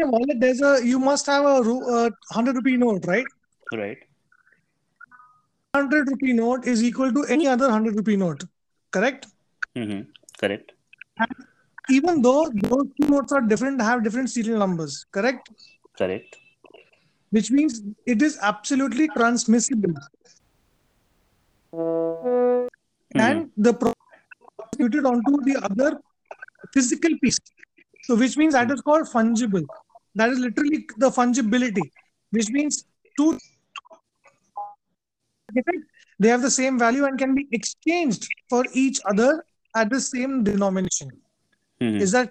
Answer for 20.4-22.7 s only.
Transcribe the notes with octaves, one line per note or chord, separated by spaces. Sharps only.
E3
B3